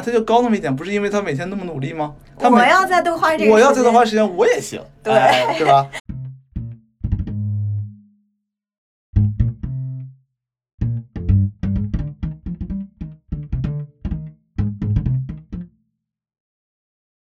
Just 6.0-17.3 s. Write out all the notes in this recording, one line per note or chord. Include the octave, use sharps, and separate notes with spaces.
C3
A#2
A#2
G#2
G2
G#2
G#2
A#2
C3
A#2
F2
G2
G2
G#2
C3
D3
D#3
F3
F3
G3
D#3
D3
C3
D3
F3
D#3
G#2
G#2
D3
C3
D#3
F3